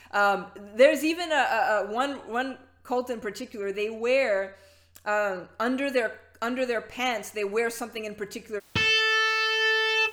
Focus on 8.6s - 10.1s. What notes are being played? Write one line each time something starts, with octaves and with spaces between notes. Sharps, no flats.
A4